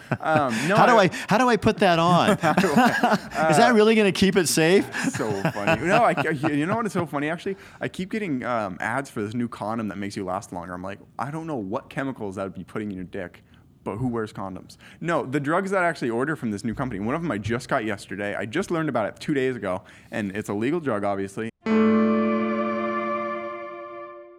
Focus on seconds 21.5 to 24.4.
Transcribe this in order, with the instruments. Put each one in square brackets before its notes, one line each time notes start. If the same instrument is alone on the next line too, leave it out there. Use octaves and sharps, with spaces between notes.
[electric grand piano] G#2 A3 [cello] F4 D5